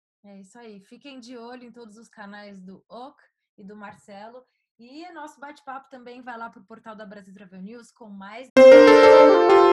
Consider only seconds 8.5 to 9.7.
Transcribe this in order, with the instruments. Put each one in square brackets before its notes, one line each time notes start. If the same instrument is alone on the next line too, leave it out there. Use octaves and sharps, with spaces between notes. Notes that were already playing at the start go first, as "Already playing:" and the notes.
[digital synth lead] C4 [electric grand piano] C5
[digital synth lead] D4 [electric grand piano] A#4
[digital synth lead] D4 [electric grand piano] A4
[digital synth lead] D4 [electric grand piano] A4
[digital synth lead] D#4
D4
G4
F4
[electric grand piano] F4 [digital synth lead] G4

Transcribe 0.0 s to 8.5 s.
É isso aí. Fiquem de olho em todos os canais do Oak e do Marcelo. E nosso bate-papo também vai lá para o portal da Brasil Travel News com mais